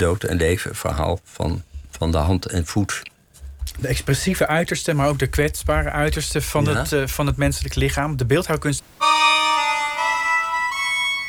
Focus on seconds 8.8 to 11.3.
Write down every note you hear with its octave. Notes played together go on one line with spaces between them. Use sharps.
D#4 D5 D#6
D4
E5 B5
B5
C#6